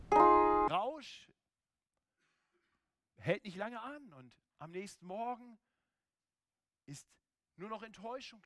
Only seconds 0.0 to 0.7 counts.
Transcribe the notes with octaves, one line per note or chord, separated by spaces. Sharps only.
D#4 F4 G#4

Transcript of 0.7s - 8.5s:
Rausch hält nicht lange an und am nächsten Morgen ist nur noch Enttäuschung